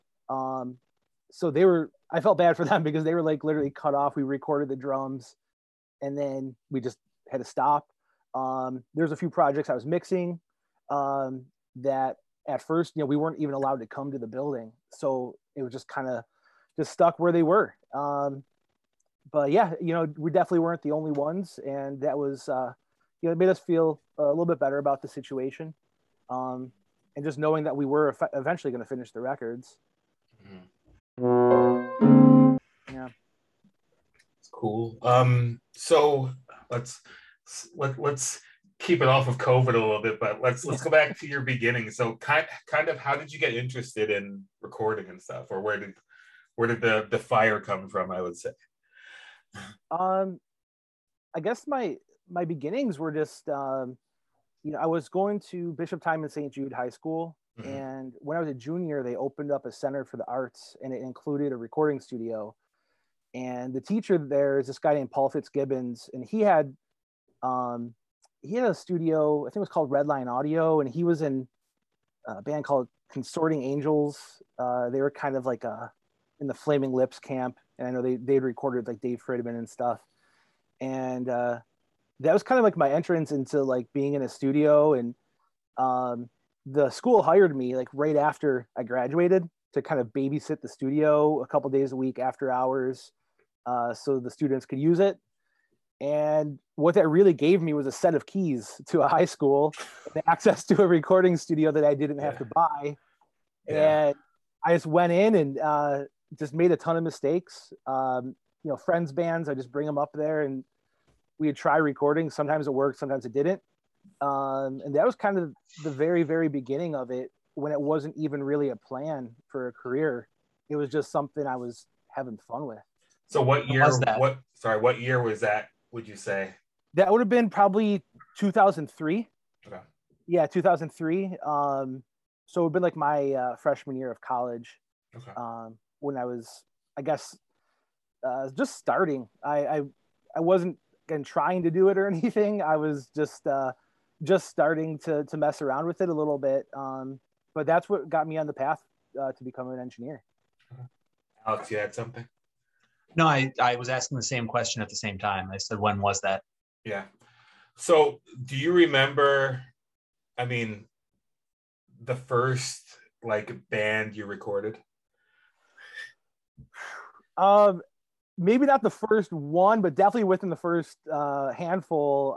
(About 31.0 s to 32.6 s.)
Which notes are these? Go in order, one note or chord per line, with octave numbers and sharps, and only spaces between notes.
B2
C5
D3 G#3 A#3 C4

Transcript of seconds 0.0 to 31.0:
Um, so they were, I felt bad for them because they were like literally cut off. We recorded the drums, and then we just had to stop um, there's a few projects I was mixing um, that at first, you know, we weren't even allowed to come to the building, so it was just kind of just stuck where they were. Um, but yeah, you know, we definitely weren't the only ones, and that was, uh, you know, it made us feel a little bit better about the situation, um, and just knowing that we were eventually going to finish the records. Mhm.